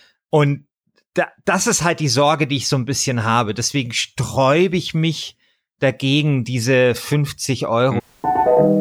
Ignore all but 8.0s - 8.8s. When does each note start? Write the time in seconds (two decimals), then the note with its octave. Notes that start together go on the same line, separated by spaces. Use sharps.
8.24 F#5 A5
8.35 F#5 A5
8.46 B4 D#5
8.57 D#3 G3 B4 D#5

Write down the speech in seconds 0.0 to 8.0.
Und da, das ist halt die Sorge, die ich so ein bisschen habe. Deswegen sträube ich mich dagegen, diese 50 Euro Mhm.